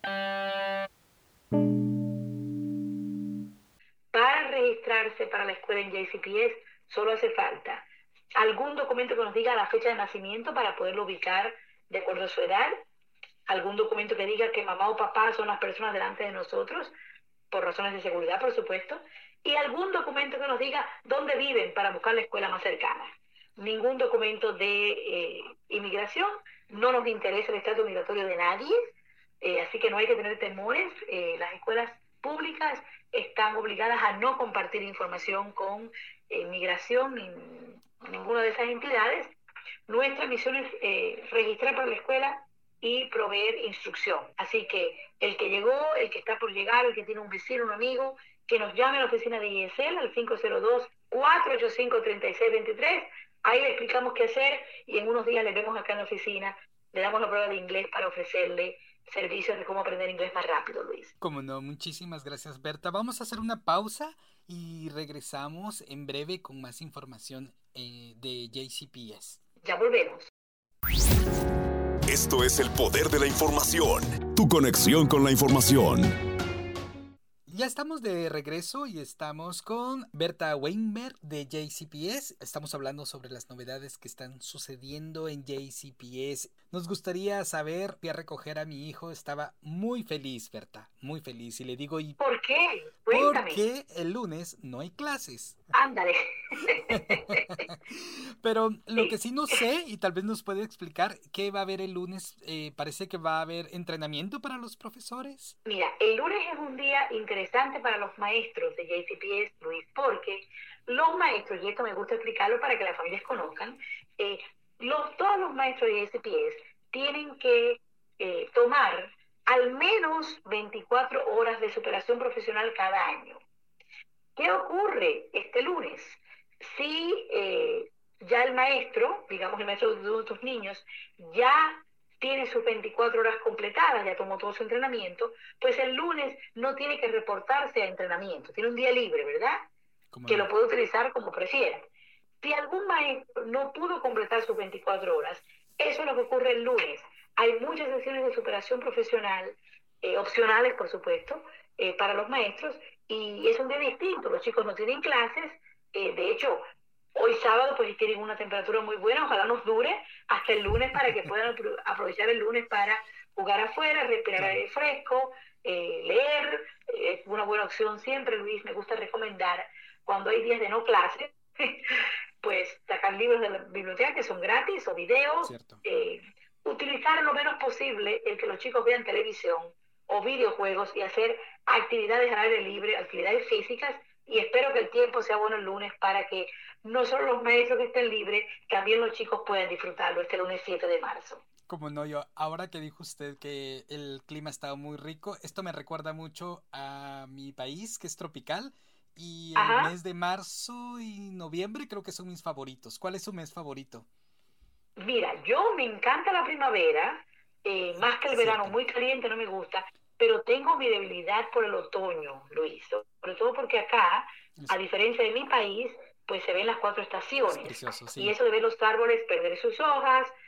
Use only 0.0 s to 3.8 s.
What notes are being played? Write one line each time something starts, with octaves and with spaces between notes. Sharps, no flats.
D5 G5
B2 G#3 D4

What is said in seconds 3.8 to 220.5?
Para registrarse para la escuela en JCPS solo hace falta algún documento que nos diga la fecha de nacimiento para poderlo ubicar de acuerdo a su edad, algún documento que diga que mamá o papá son las personas delante de nosotros, por razones de seguridad, por supuesto, y algún documento que nos diga dónde viven para buscar la escuela más cercana. Ningún documento de eh, inmigración, no nos interesa el estatus migratorio de nadie, eh, así que no hay que tener temores. Eh, las escuelas públicas están obligadas a no compartir información con inmigración ni ninguna de esas entidades. Nuestra misión es eh, registrar para la escuela y proveer instrucción. Así que el que llegó, el que está por llegar, el que tiene un vecino, un amigo, que nos llame a la oficina de ISL al 502-485-3623. Ahí le explicamos qué hacer y en unos días le vemos acá en la oficina, le damos la prueba de inglés para ofrecerle servicios de cómo aprender inglés más rápido, Luis. Como no, muchísimas gracias, Berta. Vamos a hacer una pausa y regresamos en breve con más información eh, de JCPS. Ya volvemos. Esto es el poder de la información. Tu conexión con la información. Ya estamos de regreso y estamos con Berta Weinberg de JCPS. Estamos hablando sobre las novedades que están sucediendo en JCPS. Nos gustaría saber, voy a recoger a mi hijo, estaba muy feliz, Berta, muy feliz. Y le digo, ¿y por qué? Porque el lunes no hay clases. Ándale. Pero lo que sí no sé, y tal vez nos puede explicar, ¿qué va a haber el lunes? Eh, parece que va a haber entrenamiento para los profesores. Mira, el lunes es un día interesante para los maestros de JCPS, Luis, porque los maestros, y esto me gusta explicarlo para que las familias conozcan, eh, los, todos los maestros de JCPS tienen que eh, tomar al menos 24 horas de superación profesional cada año. ¿Qué ocurre este lunes? Si eh, ya el maestro, digamos el maestro de tus niños, ya tiene sus 24 horas completadas, ya tomó todo su entrenamiento, pues el lunes no tiene que reportarse a entrenamiento, tiene un día libre, ¿verdad? Que lo puede utilizar como prefiera. Si algún maestro no pudo completar sus 24 horas, eso es lo que ocurre el lunes. Hay muchas sesiones de superación profesional, eh, opcionales por supuesto, eh, para los maestros, y es un día distinto. Los chicos no tienen clases, eh, de hecho, Hoy sábado pues tienen una temperatura muy buena, ojalá nos dure hasta el lunes para que puedan aprovechar el lunes para jugar afuera, respirar aire fresco, eh, leer, es una buena opción siempre, Luis, me gusta recomendar cuando hay días de no clase, pues sacar libros de la biblioteca que son gratis o videos, eh, utilizar lo menos posible el que los chicos vean televisión o videojuegos y hacer actividades al aire libre, actividades físicas y espero que el tiempo sea bueno el lunes para que no solo los maestros que estén libres, también los chicos puedan disfrutarlo este lunes 7 de marzo. Como no, yo, ahora que dijo usted que el clima estaba muy rico, esto me recuerda mucho a mi país, que es tropical, y el mes de marzo y noviembre creo que son mis favoritos. ¿Cuál es su mes favorito? Mira, yo me encanta la primavera, eh, más que el verano, muy caliente no me gusta, pero tengo mi debilidad por el otoño, Luis, sobre todo porque acá, a diferencia de mi país, pues se ven las cuatro estaciones. Y eso de ver los árboles perder sus hojas